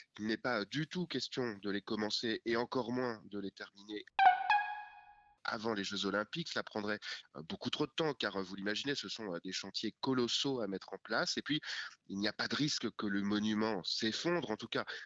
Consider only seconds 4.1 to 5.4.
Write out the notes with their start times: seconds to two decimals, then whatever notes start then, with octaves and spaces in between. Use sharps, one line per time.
4.19 G5
4.26 F#5
4.50 G#5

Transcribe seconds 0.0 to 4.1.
il n'est pas du tout question de les commencer et encore moins de les terminer